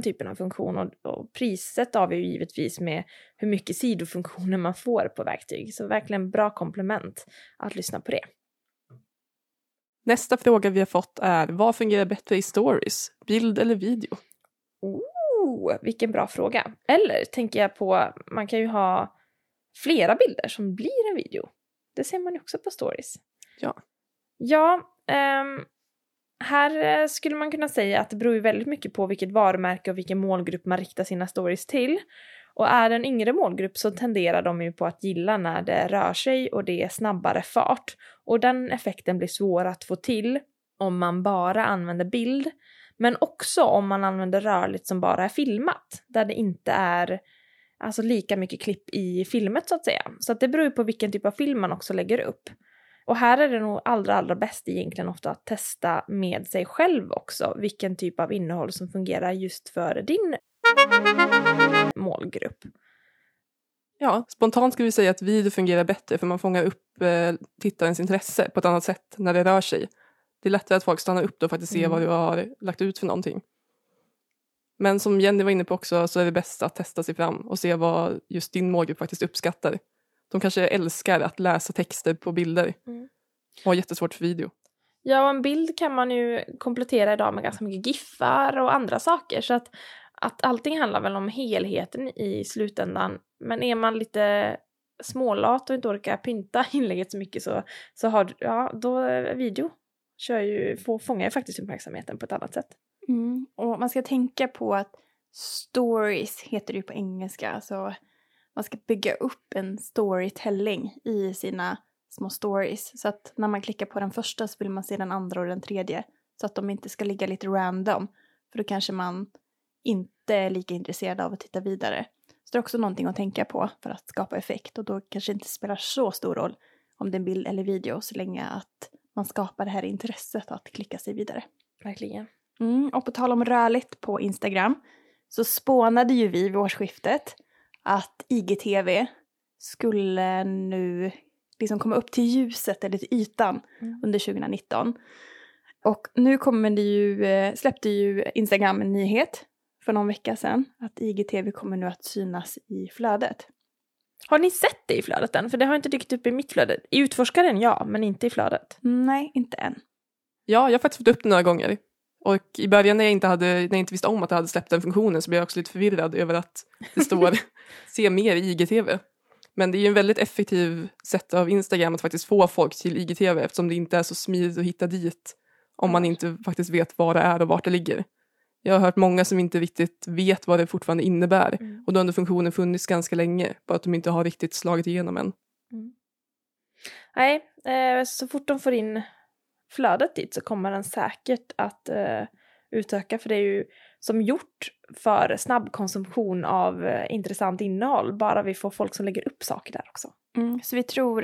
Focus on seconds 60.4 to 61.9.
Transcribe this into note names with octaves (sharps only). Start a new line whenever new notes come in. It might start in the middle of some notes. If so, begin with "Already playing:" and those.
G#3 C#4 A#4
C#5
A#4
G#4
D#3 G#3 F4
A#4
A#4
A#4
G#4